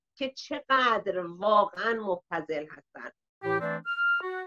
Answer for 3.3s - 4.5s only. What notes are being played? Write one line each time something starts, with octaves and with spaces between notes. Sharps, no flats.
A2 E3 G4
E3 A3 C4 D4 D5
F6
F#4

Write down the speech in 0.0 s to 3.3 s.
که چقدر واقعا مبتزل هستن.